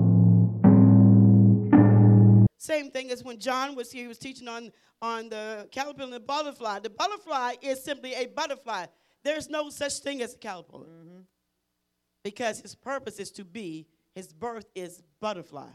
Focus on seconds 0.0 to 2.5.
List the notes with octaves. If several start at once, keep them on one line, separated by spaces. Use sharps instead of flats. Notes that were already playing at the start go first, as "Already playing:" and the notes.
Already playing: A2 F3 C4
A2 G3 C4
A2 G3 B3 D4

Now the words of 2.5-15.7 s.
Same thing as when John was here, he was teaching on, on the caterpillar and the butterfly. The butterfly is simply a butterfly. There's no such thing as a caterpillar mm-hmm. because his purpose is to be, his birth is butterfly.